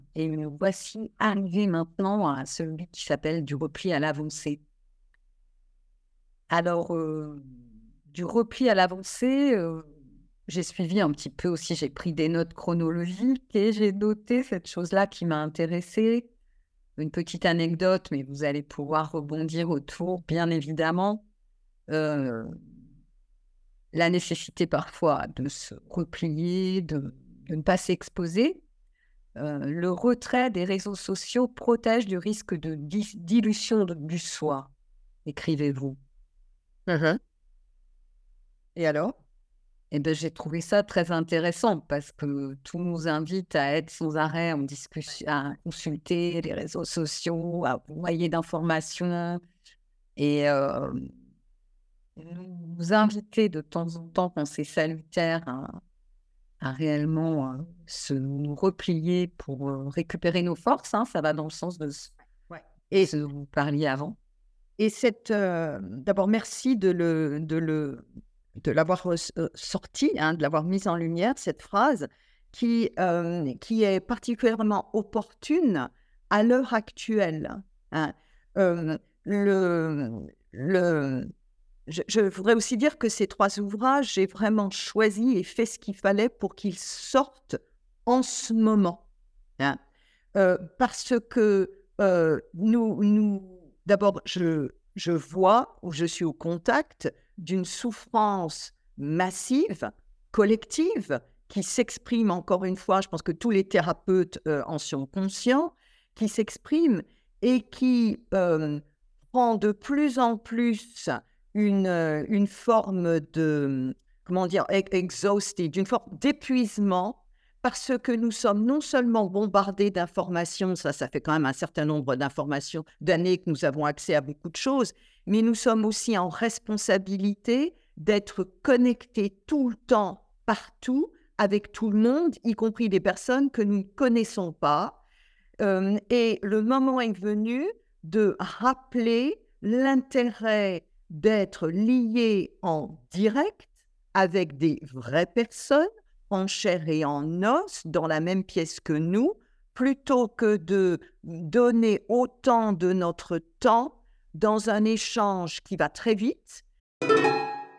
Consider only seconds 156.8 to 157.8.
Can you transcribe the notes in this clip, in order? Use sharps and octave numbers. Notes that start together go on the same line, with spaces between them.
B4
A4
F#4
G#5